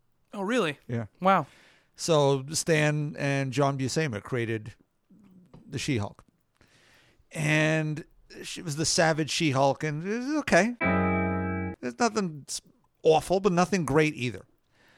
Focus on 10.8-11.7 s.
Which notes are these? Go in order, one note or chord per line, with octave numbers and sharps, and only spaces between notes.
F#2 G#3 C4 E4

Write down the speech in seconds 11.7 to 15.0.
There's nothing awful, but nothing great either.